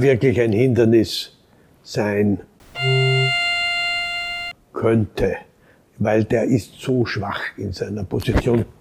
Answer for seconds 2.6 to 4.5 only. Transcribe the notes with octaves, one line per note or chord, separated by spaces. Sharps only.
C3 F5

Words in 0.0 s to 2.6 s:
wirklich ein Hindernis sein